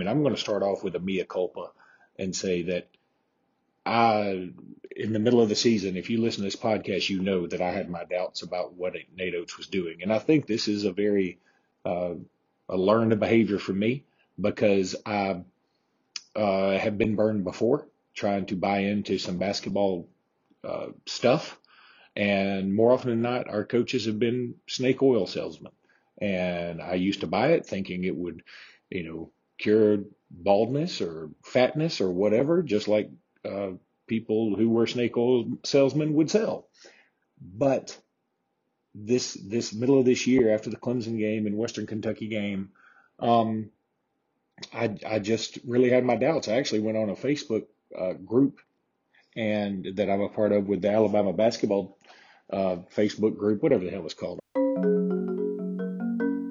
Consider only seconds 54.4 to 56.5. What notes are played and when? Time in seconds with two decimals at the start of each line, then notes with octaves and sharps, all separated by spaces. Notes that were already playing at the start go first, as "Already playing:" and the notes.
54.55 C#4 C5
54.76 F#3
54.83 G#4
54.97 F#3
55.11 F#4
55.17 A#3
55.28 F#4
55.38 C#4 G#4
55.59 F#3
55.79 F#3 A#4
56.00 A#3
56.20 C#4 A#4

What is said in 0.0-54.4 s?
And I'm going to start off with a mea culpa and say that I, in the middle of the season, if you listen to this podcast, you know that I had my doubts about what Nate Oats was doing. And I think this is a very, uh, a learned behavior for me because I uh, have been burned before trying to buy into some basketball uh, stuff. And more often than not, our coaches have been snake oil salesmen. And I used to buy it thinking it would, you know, cure baldness or fatness or whatever, just like uh, people who were snake oil salesmen would sell. But this this middle of this year, after the Clemson game and Western Kentucky game, um, I I just really had my doubts. I actually went on a Facebook uh, group and that I'm a part of with the Alabama basketball uh, Facebook group, whatever the hell it's called.